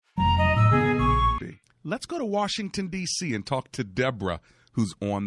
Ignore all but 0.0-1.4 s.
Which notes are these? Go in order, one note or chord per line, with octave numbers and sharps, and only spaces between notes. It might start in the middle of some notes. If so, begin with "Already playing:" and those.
F1 F#3 A#5
D#5
A2 E6
C#3 A3 B3 G#4
A#1 C#6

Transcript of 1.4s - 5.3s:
be. Let's go to Washington D.C. and talk to Deborah, who's on